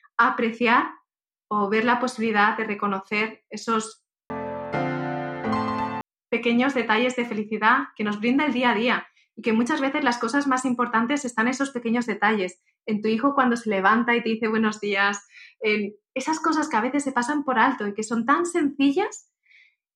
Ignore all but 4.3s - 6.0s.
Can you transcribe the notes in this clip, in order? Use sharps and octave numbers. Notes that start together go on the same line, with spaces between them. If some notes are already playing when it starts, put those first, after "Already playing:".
Already playing: F2 C3 A3 D5
D3 F3 C4 F5
A2 A3 C4 G5
C6
A5
C6
A5